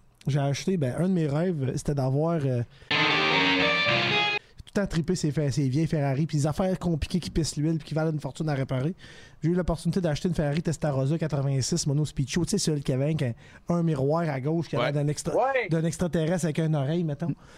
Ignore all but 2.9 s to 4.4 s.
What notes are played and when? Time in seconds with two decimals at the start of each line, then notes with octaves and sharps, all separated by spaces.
2.91 D3 D#3
3.10 D#3 G4
3.31 C#4 A#4
3.59 E2 D5
3.88 C2 F4
4.11 G#4